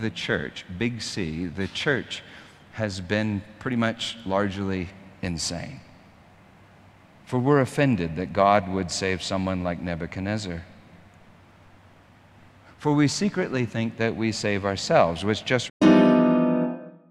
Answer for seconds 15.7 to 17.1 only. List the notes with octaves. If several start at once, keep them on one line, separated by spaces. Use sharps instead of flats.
E3 F3 G3 B3 D4 D#4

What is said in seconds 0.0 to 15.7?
the church, big C, the church has been pretty much largely insane. For we're offended that God would save someone like Nebuchadnezzar. For we secretly think that we save ourselves, which just